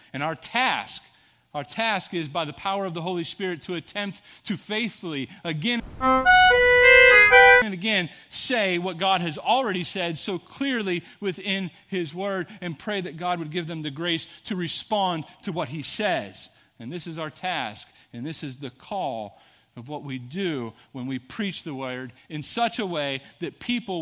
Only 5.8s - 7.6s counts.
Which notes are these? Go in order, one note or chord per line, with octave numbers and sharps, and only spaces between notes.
C4
F#5
B4
C5
G#4
B4 G5